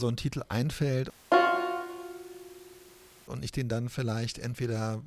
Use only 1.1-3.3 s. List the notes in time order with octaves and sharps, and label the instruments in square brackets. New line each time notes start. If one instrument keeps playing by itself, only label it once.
[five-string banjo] F4 F#4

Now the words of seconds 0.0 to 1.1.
so ein Titel einfällt